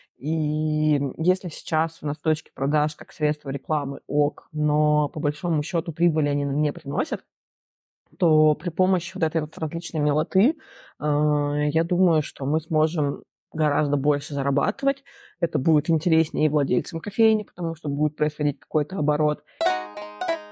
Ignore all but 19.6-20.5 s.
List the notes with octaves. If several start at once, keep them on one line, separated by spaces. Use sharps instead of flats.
E5
G#3 D#4 F#4 F#5
G#3 D#4
F#5
G#3 D#4 E4 E5